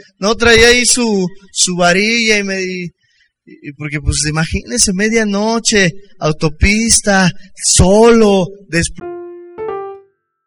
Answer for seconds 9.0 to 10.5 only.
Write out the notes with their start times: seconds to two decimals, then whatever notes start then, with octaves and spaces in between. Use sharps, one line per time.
9.01 F4
9.58 A4
9.68 G4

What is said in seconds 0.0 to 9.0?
no traía ahí su, su varilla y me, y, porque pues imagínense medianoche, autopista, solo,